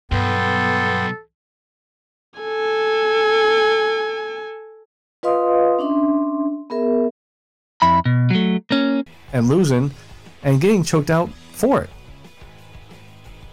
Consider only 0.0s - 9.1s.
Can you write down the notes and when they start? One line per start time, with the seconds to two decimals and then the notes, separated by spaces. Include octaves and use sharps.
0.12 B1 G2 B3 A4 G5 C6
2.40 A4 G#5
5.23 F4 B4 D#5 F5 C6 D#6
5.79 C#4 D4 E5 C6
6.70 B3 G#4 A#4 E5
7.82 F2 E4 B5
8.06 B2
8.30 F#3 A3
8.71 A#3 C#4